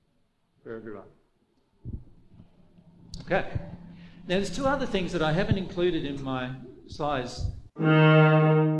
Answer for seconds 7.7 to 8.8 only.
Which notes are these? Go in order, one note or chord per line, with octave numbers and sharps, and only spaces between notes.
D#3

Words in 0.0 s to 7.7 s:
for everyone. Okay. Now, there's two other things that I haven't included in my slides,